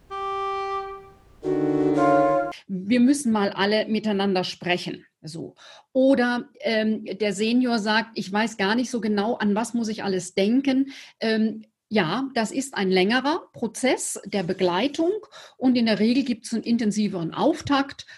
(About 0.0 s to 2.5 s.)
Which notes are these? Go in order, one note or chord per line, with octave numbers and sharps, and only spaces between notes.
G4
D3 D#3 F#4
F4 C#5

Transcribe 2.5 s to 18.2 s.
Wir müssen mal alle miteinander sprechen. So. Oder ähm, der Senior sagt, ich weiß gar nicht so genau, an was muss ich alles denken. Ähm, ja, das ist ein längerer Prozess der Begleitung und in der Regel gibt es einen intensiveren Auftakt.